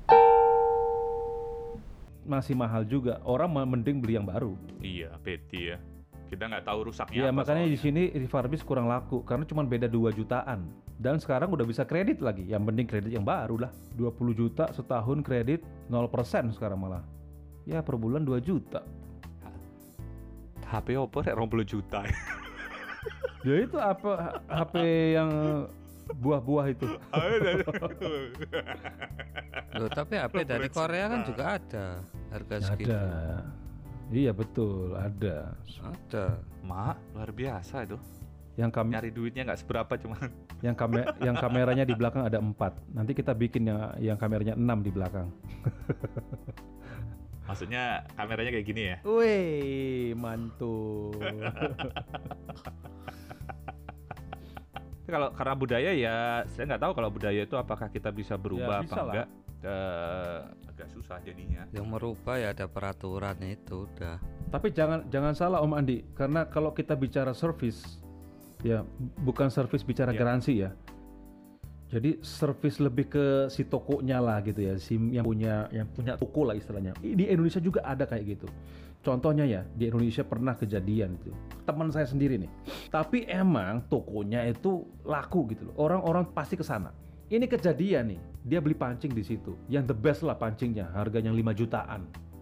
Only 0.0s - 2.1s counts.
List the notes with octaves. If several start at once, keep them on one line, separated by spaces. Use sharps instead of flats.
A#4 G5 A5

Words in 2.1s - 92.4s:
masih mahal juga orang mending beli yang baru Iya, peti ya. Kita nggak tahu rusaknya Iya apa makanya di soalnya. sini refurbish kurang laku karena cuma beda 2 jutaan. Dan sekarang udah bisa kredit lagi. Yang penting kredit yang baru lah. 20 juta setahun kredit 0% sekarang malah. Ya per bulan 2 juta. HP Oppo rek 20 juta. Ya itu apa HP yang buah-buah itu. Loh, tapi HP dari Korea kan juga ada harga segitu. Ada. Iya betul, ada. Ada. Mak, luar biasa itu. Yang kami Nyari duitnya nggak seberapa cuman. yang kame yang kameranya di belakang ada 4. Nanti kita bikin yang yang kameranya 6 di belakang. Maksudnya kameranya kayak gini ya. Wih, mantul. Kalau karena budaya ya saya nggak tahu kalau budaya itu apakah kita bisa berubah Ya, bisa apa lah. enggak. Eh, agak susah jadinya. Yang merubah ya ada peraturannya itu udah. Tapi jangan jangan salah Om Andi, karena kalau kita bicara service, ya bukan service bicara Ya. garansi ya. Jadi service lebih ke si tokonya lah gitu ya, si yang punya yang punya toko lah istilahnya. Di Indonesia juga ada kayak gitu. Contohnya ya di Indonesia pernah kejadian itu. Teman saya sendiri nih. Tapi emang tokonya itu laku gitu loh. Orang-orang pasti ke sana. Ini kejadian nih, dia beli pancing di situ. Yang the best lah pancingnya, harganya 5 jutaan.